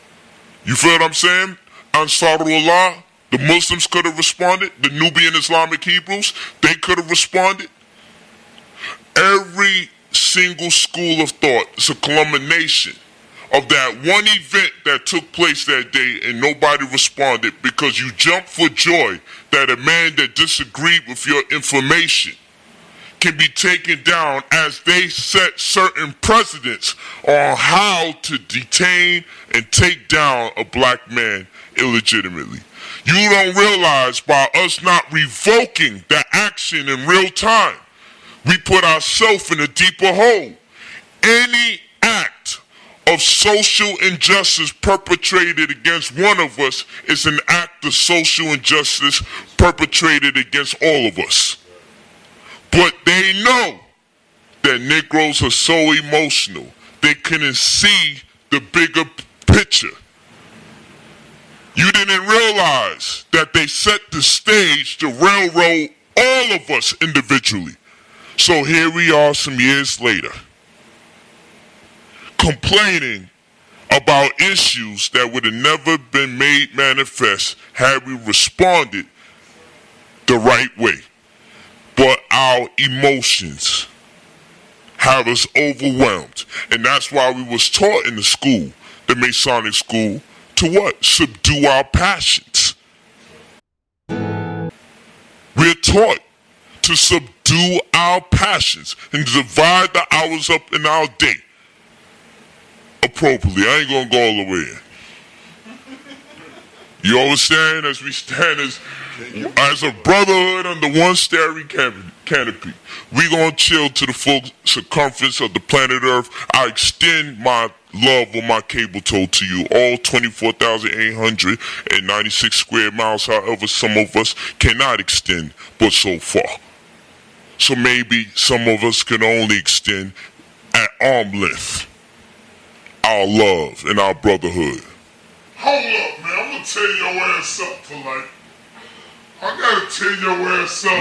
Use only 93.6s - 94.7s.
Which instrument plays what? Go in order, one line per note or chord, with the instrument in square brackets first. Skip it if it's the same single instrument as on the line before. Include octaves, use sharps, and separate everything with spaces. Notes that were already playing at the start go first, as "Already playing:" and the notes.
[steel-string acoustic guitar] G#2 E3 B3 E4 A4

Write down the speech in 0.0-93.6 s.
You feel what I'm saying? Ansarullah, the Muslims could have responded. The Nubian Islamic Hebrews, they could have responded. Every single school of thought is a culmination of that one event that took place that day and nobody responded because you jumped for joy that a man that disagreed with your information can be taken down as they set certain precedents on how to detain and take down a black man illegitimately. You don't realize by us not revoking that action in real time, we put ourselves in a deeper hole. Any act of social injustice perpetrated against one of us is an act of social injustice perpetrated against all of us. But they know that Negroes are so emotional, they couldn't see the bigger picture. You didn't realize that they set the stage to railroad all of us individually. So here we are some years later, complaining about issues that would have never been made manifest had we responded the right way. But our emotions have us overwhelmed. And that's why we was taught in the school, the Masonic school, to what? Subdue our passions.